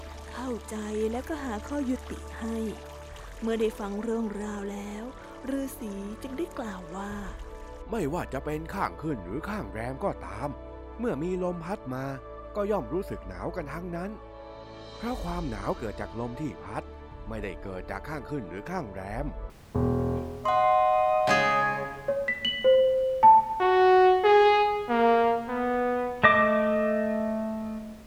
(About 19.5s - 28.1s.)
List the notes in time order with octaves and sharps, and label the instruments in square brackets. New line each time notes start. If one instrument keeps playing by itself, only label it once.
[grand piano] E1
[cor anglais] D#5 [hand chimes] F#5 C6
[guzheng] C#3 G#3 G#4 [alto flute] C#5
[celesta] C#5
B6
F#7
C5
A5
[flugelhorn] F#4
G#4
A#3
B3
[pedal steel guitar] A3 D#5 D6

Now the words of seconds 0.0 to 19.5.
เข้าใจและก็หาข้อยุติให้เมื่อได้ฟังเรื่องราวแล้วฤาษีจึงได้กล่าวว่าไม่ว่าจะเป็นข้างขึ้นหรือข้างแรมก็ตามเมื่อมีลมพัดมาก็ย่อมรู้สึกหนาวกันทั้งนั้นเพราะความหนาวเกิดจากลมที่พัดไม่ได้เกิดจากข้างขึ้นหรือข้างแรม